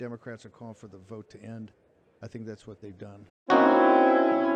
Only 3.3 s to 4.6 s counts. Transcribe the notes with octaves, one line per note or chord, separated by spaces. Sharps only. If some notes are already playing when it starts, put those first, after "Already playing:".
A#3 C4 C#4 D#4 E4 F#4